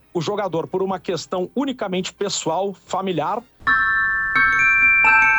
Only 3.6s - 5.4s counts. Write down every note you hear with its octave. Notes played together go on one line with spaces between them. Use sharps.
C#6 E6 G6 A6
C#6 E6 G6 C#7
C#7
D7
D7
A5 E6 G6 E7
C#7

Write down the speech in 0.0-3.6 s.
O jogador, por uma questão unicamente pessoal, familiar,